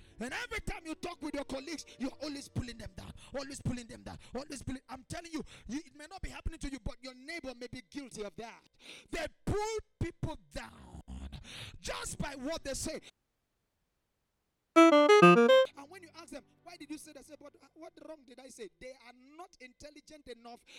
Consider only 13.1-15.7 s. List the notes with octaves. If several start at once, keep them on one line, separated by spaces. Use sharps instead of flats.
E4
D4
G#4
F3
A#3
C5